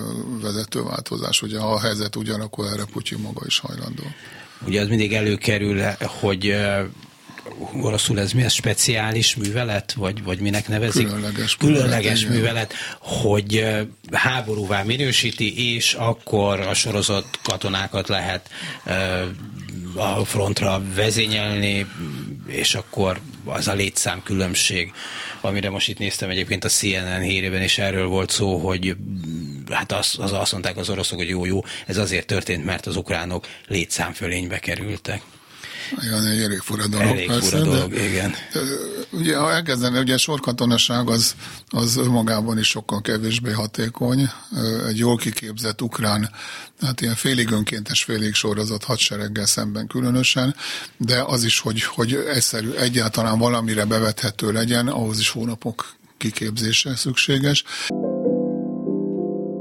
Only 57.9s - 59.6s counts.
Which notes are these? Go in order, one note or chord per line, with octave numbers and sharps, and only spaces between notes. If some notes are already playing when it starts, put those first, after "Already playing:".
Already playing: E3 G3 B3 D4 E5 F5
C5
E3 G3 B3 D4 B4
E3 G3 B3 D4 G4
F4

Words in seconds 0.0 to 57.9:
vezetőváltozás. Ugye a helyzet ugyanakkor erre Putyin maga is hajlandó. Ugye az mindig előkerül, hogy oroszul ez mi, ez speciális művelet, vagy, vagy minek nevezik? Különleges, Különleges művelet, művelet, hogy háborúvá minősíti, és akkor a sorozott katonákat lehet a frontra vezényelni, és akkor az a létszám különbség, amire most itt néztem egyébként a CNN hírében, és erről volt szó, hogy hát az, az azt mondták az oroszok, hogy jó, jó, ez azért történt, mert az ukránok létszámfölénybe kerültek. Igen, egy elég fura dolog. Elég persze, fura dolog, de, igen. Ugye, ha elkezdene, ugye a sorkatonaság az, az önmagában is sokkal kevésbé hatékony. Egy jól kiképzett ukrán, hát ilyen félig önkéntes, félig sorozott hadsereggel szemben különösen, de az is, hogy, hogy egyszerű, egyáltalán valamire bevethető legyen, ahhoz is hónapok kiképzése szükséges,